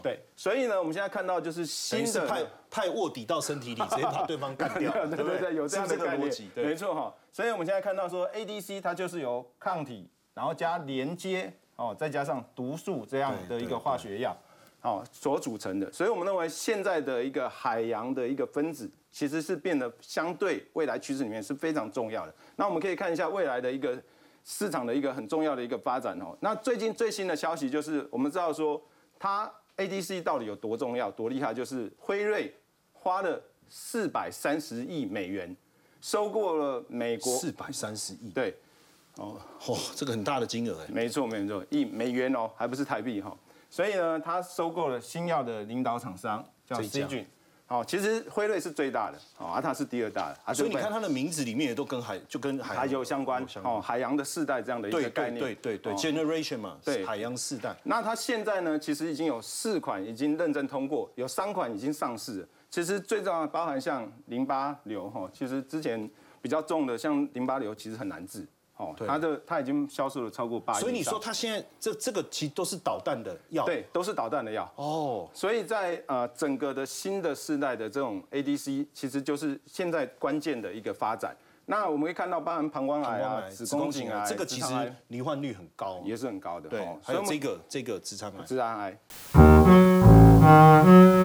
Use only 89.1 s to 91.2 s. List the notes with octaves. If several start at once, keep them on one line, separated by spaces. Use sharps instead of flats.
D#2
F#3
A1
D#3
F#3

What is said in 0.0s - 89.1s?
对。所以呢，我们现在看到就是新的派派卧底到身体里，直接把对方干掉。对对对，有这样的概念。没错哈。所以我们现在看到说，ADC 它就是由抗体，然后加连接哦，再加上毒素这样的一个化学药。哦，所组成的，所以我们认为现在的一个海洋的一个分子，其实是变得相对未来趋势里面是非常重要的。那我们可以看一下未来的一个市场的一个很重要的一个发展哦。那最近最新的消息就是，我们知道说 它 ADC 到底有多重要、多厉害，就是辉瑞 花了四百三十亿美元收购了美国四百三十亿，对，哦，嚯，这个很大的金额哎，没错没错，亿美元哦，还不是台币哈。所以呢，他收购了新药的领导厂商叫 C 菌，哦，其实辉瑞是最大的，哦，阿塔是第二大的，所以你看它的名字里面也都跟海就跟海有相关，哦，海洋的世代这样的一个概念，对对对，generation 嘛，对，海洋世代。那它现在呢，其实已经有四款已经认证通过，有三款已经上市。其实最重要包含像淋巴瘤，哈，其实之前比较重的像淋巴瘤，其实很难治。哦，它的它已经销售了超过八亿，所以你说它现在这这个其实都是导弹的药，对，都是导弹的药。哦，所以在呃整个的新的世代的这种 ADC，其实就是现在关键的一个发展。那我们可以看到，包含膀胱癌啊、子宫颈癌，这个其实罹患率很高，也是很高的。对，还有这个这个直肠癌，直肠癌。